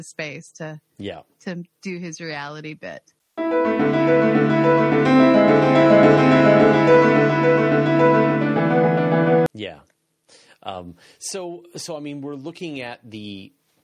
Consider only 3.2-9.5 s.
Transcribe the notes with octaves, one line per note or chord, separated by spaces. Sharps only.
E4
B4
A3
D3
E4
B4
A3
D3
E4
B4
A3
D3
C4
E4
G#3
D3
C4
E4
G#3
D3
C4
E4
G#3
D3
E4
B4
A3
D3
E4
B4
A3
D3
E4
B4
A3
D3
D4
E3
B3
E3
D4
E3
B3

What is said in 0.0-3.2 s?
space to, yeah. to do his reality bit.